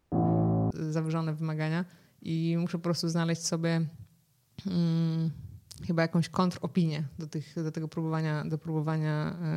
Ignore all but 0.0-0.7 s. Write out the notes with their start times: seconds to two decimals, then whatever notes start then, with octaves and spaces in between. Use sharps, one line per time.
0.12 A1 A2 E3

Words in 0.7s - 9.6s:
zawyżone wymagania i muszę po prostu znaleźć sobie hmm, chyba jakąś kontropinię do, tych, do tego próbowania, do próbowania